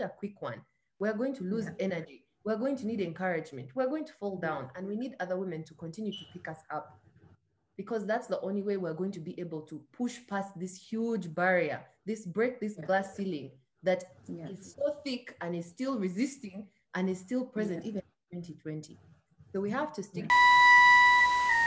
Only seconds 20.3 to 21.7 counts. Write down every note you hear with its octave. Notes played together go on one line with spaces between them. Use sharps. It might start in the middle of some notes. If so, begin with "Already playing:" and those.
Already playing: B5
B5
A#5